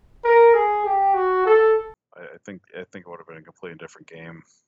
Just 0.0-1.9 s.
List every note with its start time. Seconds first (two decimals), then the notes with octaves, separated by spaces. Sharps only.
0.24 A#4
0.54 G#4
0.85 G4
1.15 F#4
1.46 A4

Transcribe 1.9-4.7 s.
I, I think I think it would have been a completely different game.